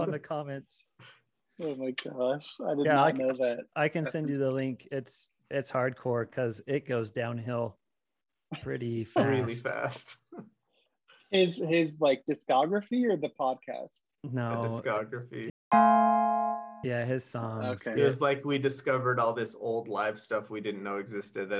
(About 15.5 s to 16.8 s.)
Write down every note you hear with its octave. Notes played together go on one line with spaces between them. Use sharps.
A3 F5 G#5 C6